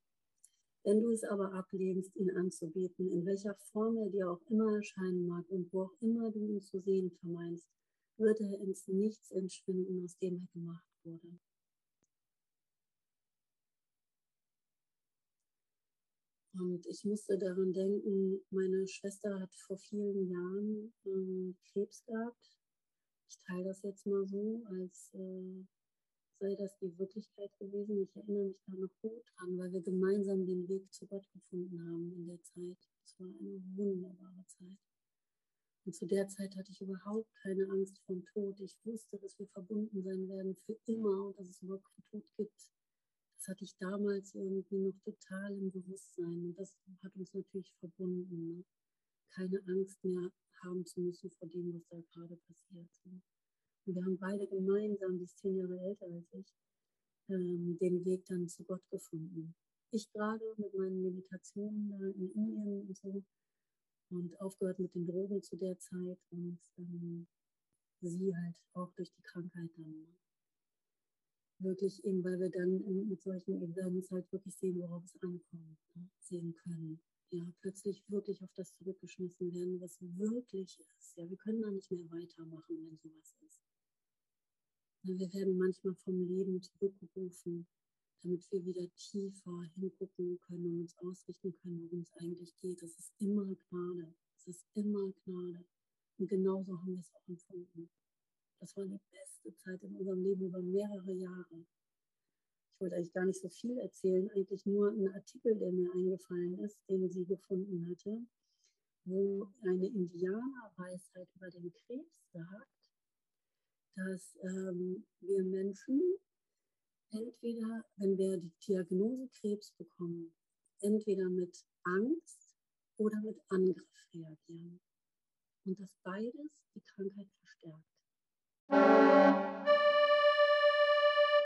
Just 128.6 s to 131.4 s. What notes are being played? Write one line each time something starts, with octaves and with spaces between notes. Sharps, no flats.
G3 A3 C#4
D5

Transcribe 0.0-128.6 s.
Wenn du es aber ablehnst, ihn anzubeten, in welcher Form er dir auch immer erscheinen mag und wo auch immer du ihn zu sehen vermeinst, wird er ins Nichts entschwinden, aus dem er gemacht wurde. Und ich musste daran denken, meine Schwester hat vor vielen Jahren äh, Krebs gehabt. Ich teile das jetzt mal so, als äh, sei das die Wirklichkeit gewesen. Ich erinnere mich da noch gut dran, weil wir gemeinsam den Weg zu Gott gefunden haben in der Zeit. Es war eine wunderbare Zeit. Und zu der Zeit hatte ich überhaupt keine Angst vom Tod. Ich wusste, dass wir verbunden sein werden für immer und dass es überhaupt keinen Tod gibt. Das hatte ich damals irgendwie noch total im Bewusstsein. Und das hat uns natürlich verbunden. Ne? Keine Angst mehr haben zu müssen vor dem, was da gerade passiert. Ne? Und wir haben beide gemeinsam, die ist zehn Jahre älter als ich, ähm, den Weg dann zu Gott gefunden. Ich gerade mit meinen Meditationen da in Indien und so und aufgehört mit den Drogen zu der Zeit und ähm, sie halt auch durch die Krankheit dann. Wirklich eben, weil wir dann mit solchen Events halt wirklich sehen, worauf es ankommt, ne? sehen können. Ja, plötzlich wirklich auf das zurückgeschmissen werden, was wirklich ist. Ja, wir können da nicht mehr weitermachen, wenn sowas ist. Wir werden manchmal vom Leben zurückgerufen damit wir wieder tiefer hingucken können und uns ausrichten können, worum es eigentlich geht. Das ist immer Gnade. Es ist immer Gnade. Und genauso haben wir es auch empfunden. Das war die beste Zeit in unserem Leben über mehrere Jahre. Ich wollte eigentlich gar nicht so viel erzählen, eigentlich nur einen Artikel, der mir eingefallen ist, den sie gefunden hatte, wo eine Indianerweisheit über den Krebs sagt, dass ähm, wir Menschen entweder, wenn wir die Diagnose Krebs bekommen, entweder mit Angst oder mit Angriff reagieren. Und dass beides die Krankheit verstärkt.